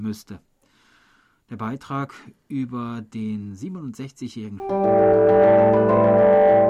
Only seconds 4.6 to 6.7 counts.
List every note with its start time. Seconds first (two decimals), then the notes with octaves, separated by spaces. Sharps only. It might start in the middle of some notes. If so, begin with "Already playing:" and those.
Already playing: G4
4.69 G3
4.84 A2
4.98 A2
5.13 G3
5.29 G3
5.43 A2 A4
5.58 A2 A4
5.73 G3 B4
5.88 A2 C5
6.04 G3
6.18 G3
6.33 G3
6.48 A2